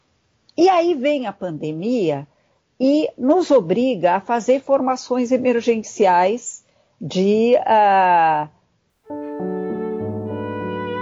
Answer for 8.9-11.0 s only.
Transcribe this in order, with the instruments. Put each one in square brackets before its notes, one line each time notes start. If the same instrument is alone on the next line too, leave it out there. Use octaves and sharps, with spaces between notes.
[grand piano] D4 [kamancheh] A4
[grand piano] F#3
A3
G#2
[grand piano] D4 [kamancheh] B4
[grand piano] F#3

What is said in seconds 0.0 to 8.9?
E aí vem a pandemia e nos obriga a fazer formações emergenciais de uh,